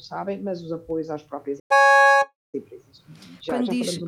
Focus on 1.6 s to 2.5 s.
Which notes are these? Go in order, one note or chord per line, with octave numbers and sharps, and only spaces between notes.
C#5 G#5